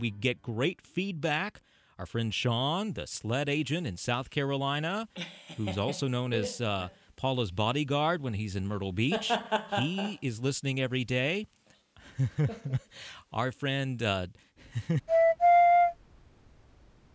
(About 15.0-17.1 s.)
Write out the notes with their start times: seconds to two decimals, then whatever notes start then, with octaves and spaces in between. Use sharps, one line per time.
15.09 E5
15.41 F5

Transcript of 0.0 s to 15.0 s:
We get great feedback. Our friend Sean, the SLED agent in South Carolina, who's also known as uh, Paula's bodyguard when he's in Myrtle Beach, he is listening every day. Our friend, uh,